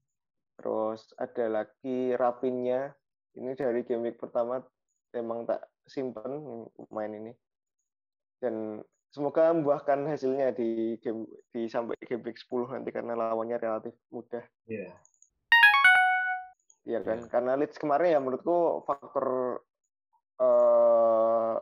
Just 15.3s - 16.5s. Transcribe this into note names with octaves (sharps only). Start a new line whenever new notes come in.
A#5
G#5
C#6
F#5
F#5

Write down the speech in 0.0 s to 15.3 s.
terus ada lagi Rapinnya ini dari game week pertama emang tak simpen main ini. Dan semoga membuahkan hasilnya di game di sampai game week 10 nanti karena lawannya relatif mudah. Iya.